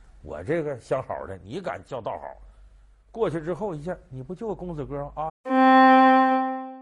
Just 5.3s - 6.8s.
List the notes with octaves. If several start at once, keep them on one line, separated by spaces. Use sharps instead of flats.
C4